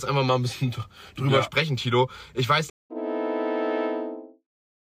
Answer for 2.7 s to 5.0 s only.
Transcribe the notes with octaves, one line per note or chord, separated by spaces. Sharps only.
B3 C4 D#4 E4 A4